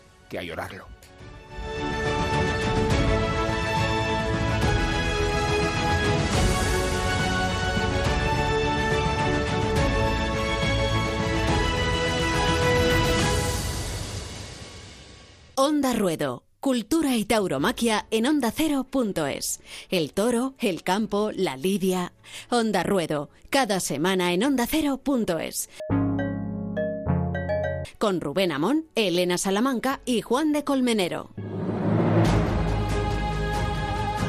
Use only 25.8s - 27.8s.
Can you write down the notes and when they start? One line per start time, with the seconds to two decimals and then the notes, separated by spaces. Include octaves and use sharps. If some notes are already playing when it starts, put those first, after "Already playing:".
Already playing: D#5
25.89 G#1 G#2 F3 G#3 C#4
26.19 C#5 F5
26.77 A#4 D#5
27.06 F2 C#3 F3
27.34 C#5 F5
27.49 D#5 G#5
27.63 C#5 F5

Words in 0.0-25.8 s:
que a llorarlo. Onda Ruedo Cultura y tauromaquia en onda ondacero.es. El toro, el campo, la lidia. Onda Ruedo, cada semana en onda ondacero.es.